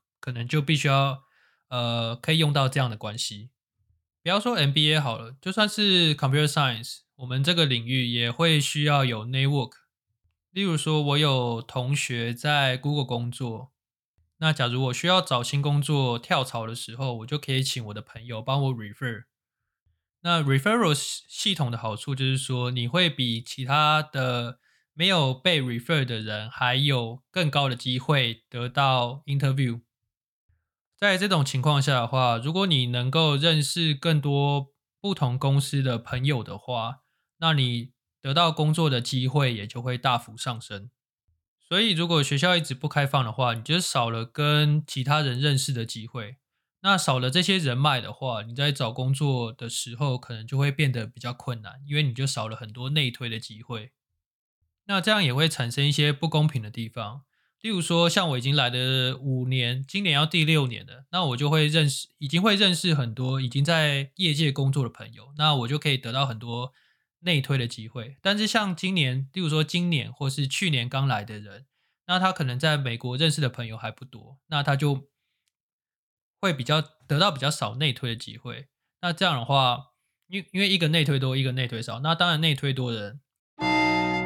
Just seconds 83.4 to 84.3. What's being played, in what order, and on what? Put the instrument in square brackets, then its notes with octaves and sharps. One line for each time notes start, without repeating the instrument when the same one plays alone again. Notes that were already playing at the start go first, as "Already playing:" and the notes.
[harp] B1 [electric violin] D#4 [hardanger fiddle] F5 [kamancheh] A5